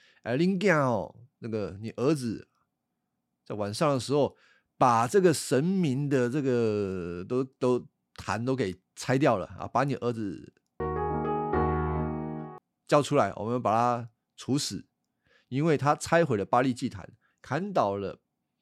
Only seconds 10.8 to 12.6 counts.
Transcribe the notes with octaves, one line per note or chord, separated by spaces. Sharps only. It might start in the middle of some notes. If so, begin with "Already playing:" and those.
Already playing: D#2 F#4 A#4
G#4
D#3 A#3
G#4
D#2 F#4 A#4
D#3 A#3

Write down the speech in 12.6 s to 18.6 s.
叫出来，我们把他处死，因为他拆毁了巴利祭坛，砍倒了